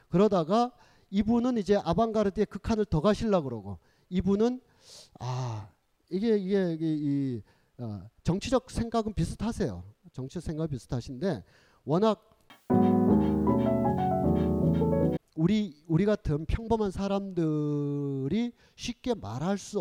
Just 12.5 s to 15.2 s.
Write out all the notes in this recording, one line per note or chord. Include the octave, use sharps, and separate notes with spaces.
G#2 F#3 B3
D#2 D#3 G#3
B2 A3 C#4 B5
E5
F#2 C#3 F#3 G#5
F#5
E5
E2 D#3 F#3 A3
E2 C#3 E3 A3 C#5
A4
C#5
D#3 F#3 B3 B4